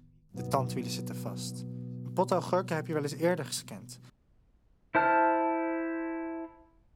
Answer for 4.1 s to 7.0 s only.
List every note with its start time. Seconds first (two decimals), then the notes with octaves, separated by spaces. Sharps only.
4.95 E4 C5 A5 F6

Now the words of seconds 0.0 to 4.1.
De tandwielen zitten vast. Een pot augurken heb je wel eens eerder gescand.